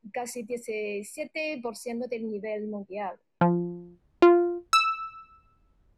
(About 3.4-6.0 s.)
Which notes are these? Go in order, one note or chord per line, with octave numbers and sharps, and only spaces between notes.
F3
F4
E6